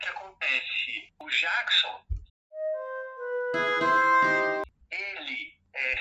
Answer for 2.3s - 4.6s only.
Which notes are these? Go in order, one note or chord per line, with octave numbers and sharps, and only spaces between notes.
D#5
C5
B4
E4 G#4
E4 C5 C6
D#4 G4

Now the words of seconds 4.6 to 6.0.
ele é